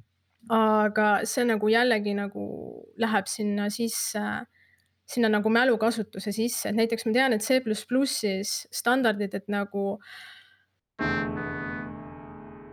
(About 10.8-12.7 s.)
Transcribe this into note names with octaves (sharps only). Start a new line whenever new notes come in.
F1 E2 D3 A3 C4
B3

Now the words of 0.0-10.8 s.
aga see nagu jällegi nagu läheb sinna sisse sinna nagu mälukasutuse sisse, et näiteks ma tean, et C++-is standardid, et nagu Äh,